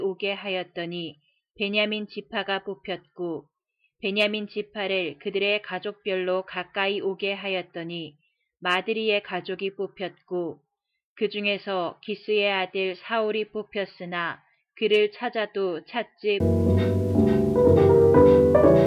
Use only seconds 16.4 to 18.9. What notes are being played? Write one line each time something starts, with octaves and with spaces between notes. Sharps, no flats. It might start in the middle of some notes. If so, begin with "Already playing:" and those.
Already playing: F#1 F#2 E3 B4
G1 G2 F#3
D2 C#3 G3
B4
G1 F#2 C#3 E3 A#4
G4
A#4
A#4
E2 D3 G3 B4
D5
C#3 E3 G3 C#5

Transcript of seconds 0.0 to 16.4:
오게 하였더니 베냐민 지파가 뽑혔고 베냐민 지파를 그들의 가족별로 가까이 오게 하였더니 마드리의 가족이 뽑혔고 그 중에서 기스의 아들 사울이 뽑혔으나 그를 찾아도 찾지